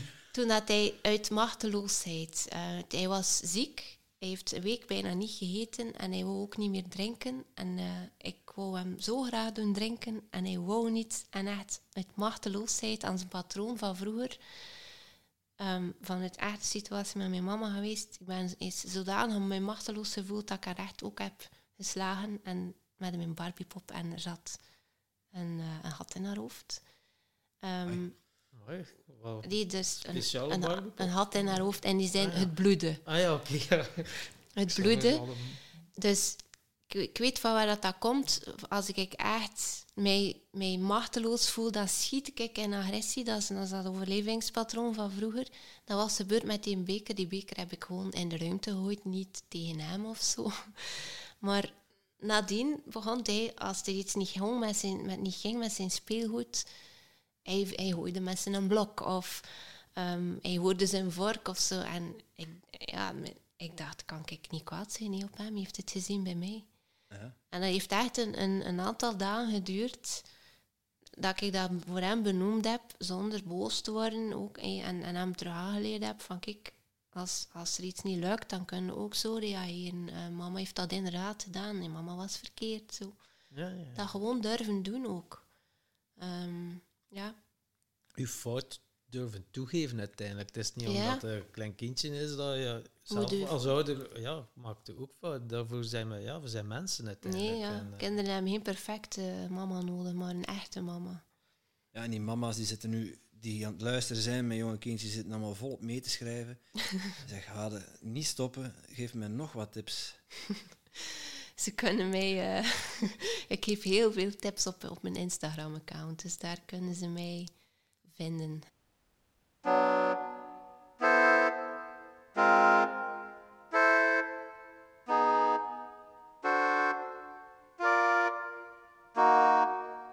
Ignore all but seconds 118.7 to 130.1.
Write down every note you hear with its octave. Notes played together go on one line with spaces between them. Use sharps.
F#3 B3 D4
B3 E4 A4 C5
G#3 C4 F4 A#4
E4 A4 C5
B3 D#4 G#4
D4 F#4 A4 C5
F4 A#4 D5
A#3 D#4 F#4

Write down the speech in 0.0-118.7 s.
toen dat hij uit machteloosheid... eh, hij was ziek. Hij heeft een week bijna niet gegeten en hij wou ook niet meer drinken. En eh, ik wou hem zo graag doen drinken en hij wou niet. En echt uit machteloosheid aan zijn patroon van vroeger ehm, van het echte situatie met mijn mama geweest. Ik ben eens zodanig mij machteloos gevoeld dat ik haar echt ook heb geslagen en met mijn Barbiepop en er zat een, uh, een gat in haar hoofd. Um, Mooi. Wow. Die dus Speciaal een, een, een gat in haar hoofd en die zijn Ah, ja. het bloeden. Ah ja, oké. Het bloeden. Dus ik, ik weet van waar dat, dat komt. Als ik echt mij, mij machteloos voel, dan schiet ik in agressie. Dat is, dat is dat overlevingspatroon van vroeger. Dat was gebeurd met die beker. Die beker heb ik gewoon in de ruimte gegooid, niet tegen hem of zo. Maar nadien begon hij, als er iets niet ging met zijn, met, niet ging met zijn speelgoed, hij, hij gooide met zijn blok of ehm, hij hoorde zijn vork of zo. En ik, ja, ik dacht, kan ik niet kwaad zijn niet op hem? Hij heeft het gezien bij mij. Ja. En dat heeft echt een, een, een aantal dagen geduurd dat ik dat voor hem benoemd heb, zonder boos te worden. Ook, en, en hem terug aangeleerd heb van kijk, als, als er iets niet lukt, dan kunnen we ook zo reageren. Eh, mama heeft dat inderdaad gedaan en mama was verkeerd. Zo. Ja, ja. Dat gewoon durven doen ook. Ehm, ja. Uw fout durven toegeven uiteindelijk. Het is niet Ja. omdat er een klein kindje is dat je zelf als ouder ja, maakt ook fout. Daarvoor zijn we, ja, we zijn mensen uiteindelijk. Nee, ja. En, eh, kinderen hebben geen perfecte mama nodig, maar een echte mama. Ja, en die mama's die zitten nu, die aan het luisteren zijn met jonge kindjes, zitten allemaal volop mee te schrijven. zeg, ga niet stoppen, geef me nog wat tips. Ze kunnen mij... eh, ik geef heel veel tips op, op mijn Instagram-account, dus daar kunnen ze mij vinden.